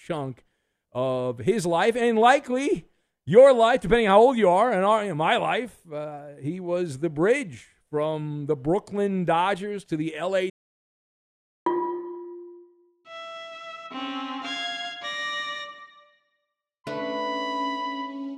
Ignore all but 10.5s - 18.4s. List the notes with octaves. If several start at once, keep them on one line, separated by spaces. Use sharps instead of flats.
F4
E5
C4 C#4
F5 G#6
D5 A#6
A3 C#4 D4 B4 B5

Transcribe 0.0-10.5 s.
chunk of his life and likely your life, depending how old you are, and our, in my life, uh, he was the bridge from the Brooklyn Dodgers to the LA